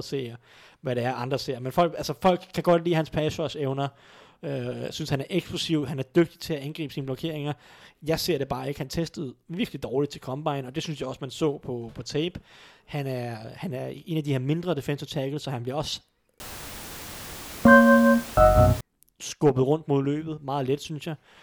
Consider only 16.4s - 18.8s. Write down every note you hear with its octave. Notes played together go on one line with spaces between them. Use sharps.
A#3 C#5 C6 G6
F#1 D#5 F#5 E6
A#1 F#2 B2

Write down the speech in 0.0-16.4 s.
se, hvad det er, andre ser. Men folk, altså, folk kan godt lide hans pass evner. Øh, synes, han er eksplosiv, han er dygtig til at angribe sine blokeringer. Jeg ser det bare ikke. Han testede virkelig dårligt til Combine, og det synes jeg også, man så på, på tape. Han er, han er en af de her mindre defensive tackles, så han bliver også